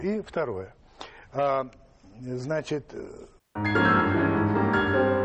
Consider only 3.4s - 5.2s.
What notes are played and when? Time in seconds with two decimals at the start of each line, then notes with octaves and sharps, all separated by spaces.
3.55 G#2
3.65 G#6 C7
3.75 F3 A#3 C#4 F6 G#6
3.85 E6 G6
3.95 G2
4.14 E3 G#3 C#4
4.34 G#2
4.54 G3 A#3 C#4
4.73 G2 F6 G#6
4.94 G3 C4